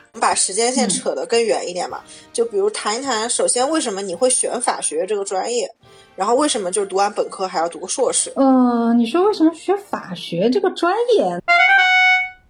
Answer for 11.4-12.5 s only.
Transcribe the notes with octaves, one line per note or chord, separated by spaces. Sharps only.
F5
F#5
G5
F#5